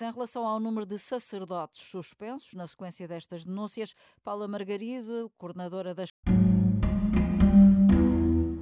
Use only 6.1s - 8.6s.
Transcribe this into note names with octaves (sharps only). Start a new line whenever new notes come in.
G#2 F#3
G#3
F2 G#3
G3
E2 E4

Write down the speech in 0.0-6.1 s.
Em relação ao número de sacerdotes suspensos, na sequência destas denúncias, Paula Margarido, coordenadora das